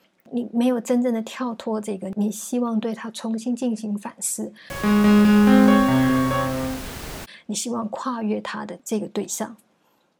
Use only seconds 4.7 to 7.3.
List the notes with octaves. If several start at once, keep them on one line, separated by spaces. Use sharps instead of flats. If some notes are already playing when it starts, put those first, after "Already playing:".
Already playing: C#5
G#3
G#3
G#3
C4
C4 C#5
C3
C3
C4 C#5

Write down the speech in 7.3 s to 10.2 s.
你希望跨越它的这个对象，